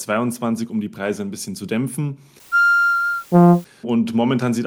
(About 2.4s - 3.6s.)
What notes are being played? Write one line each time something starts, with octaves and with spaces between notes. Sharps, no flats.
F6
F3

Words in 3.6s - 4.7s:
Und momentan sieht